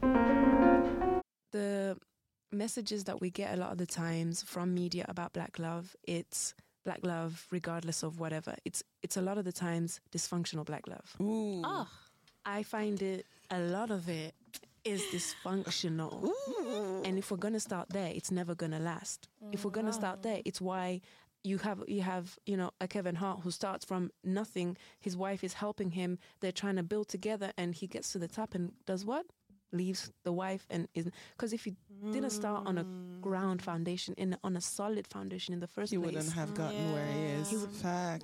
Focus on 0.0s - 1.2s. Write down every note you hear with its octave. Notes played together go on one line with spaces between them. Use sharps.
C4
A#3
C#4
C4
A#3
F4
F#4